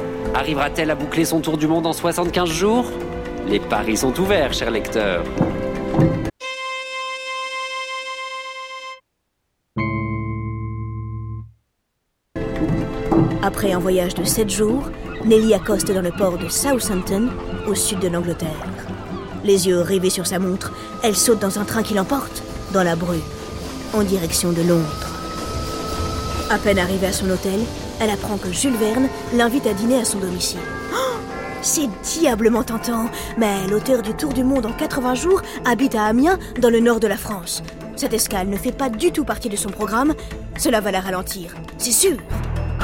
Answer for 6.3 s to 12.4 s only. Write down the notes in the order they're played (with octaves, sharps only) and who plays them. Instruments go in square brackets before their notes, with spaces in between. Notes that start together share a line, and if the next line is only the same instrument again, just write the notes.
[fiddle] C5 C6
[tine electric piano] C#2 A2 C6 C7 C#7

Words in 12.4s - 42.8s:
Après un voyage de 7 jours, Nelly accoste dans le port de Southampton, au sud de l'Angleterre. Les yeux rivés sur sa montre, elle saute dans un train qui l'emporte, dans la brume, en direction de Londres. À peine arrivée à son hôtel, elle apprend que Jules Verne l'invite à dîner à son domicile. Oh, C'est diablement tentant, mais l'auteur du Tour du Monde en 80 jours habite à Amiens, dans le nord de la France. Cette escale ne fait pas du tout partie de son programme. Cela va la ralentir, c'est sûr.